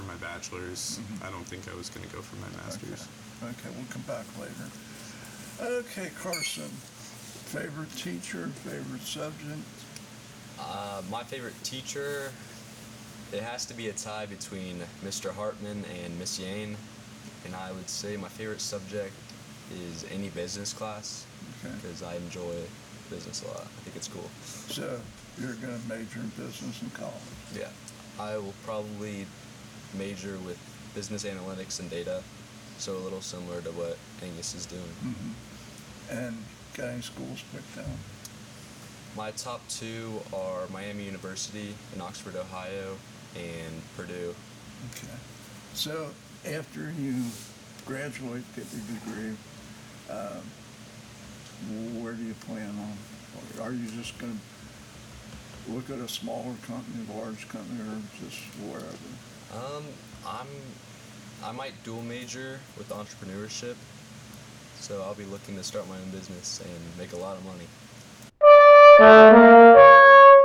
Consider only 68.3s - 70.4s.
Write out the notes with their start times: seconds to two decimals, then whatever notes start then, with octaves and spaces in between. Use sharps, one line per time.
68.44 D5
69.00 A3
69.31 A#3
69.75 C#5